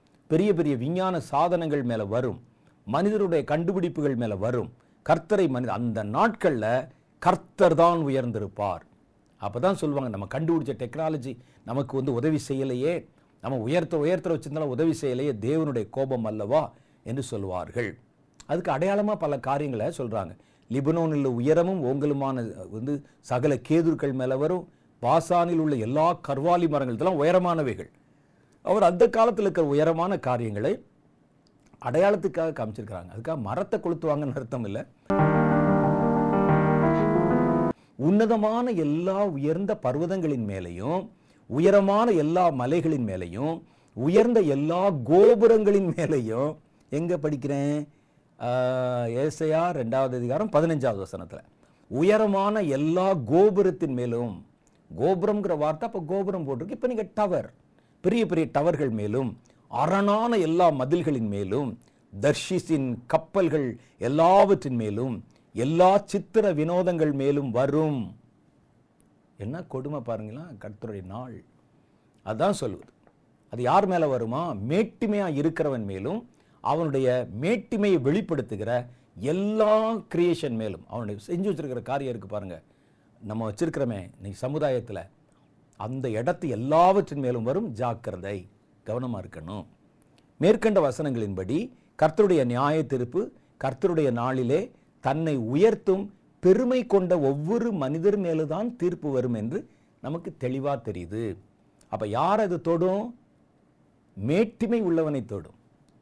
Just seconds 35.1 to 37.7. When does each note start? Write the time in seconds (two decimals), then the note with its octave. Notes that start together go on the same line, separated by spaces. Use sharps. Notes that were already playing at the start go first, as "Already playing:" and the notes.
Already playing: G3 D4
35.19 D#3
35.34 A#3
35.51 D4
35.68 G3
35.84 D#3
36.00 A#3
36.16 D4
36.33 G3
36.49 D#3
36.66 A#3
36.82 E4
36.99 G#3
37.15 F3
37.30 B3
37.48 E4